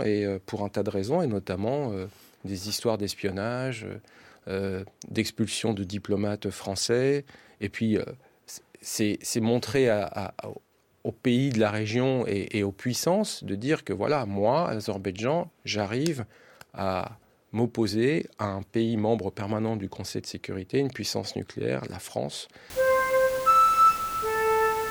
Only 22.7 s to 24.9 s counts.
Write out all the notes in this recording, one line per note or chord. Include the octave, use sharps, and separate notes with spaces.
C5
E6
A4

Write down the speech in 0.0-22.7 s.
et euh, pour un tas de raisons et notamment euh, des histoires d'espionnage, euh, d'expulsion de diplomates français. Et puis c'est montrer à, aux pays de la région et, et, aux puissances de dire que voilà moi, Azerbaïdjan, j'arrive à m'opposer à un pays membre permanent du Conseil de sécurité, une puissance nucléaire, la France.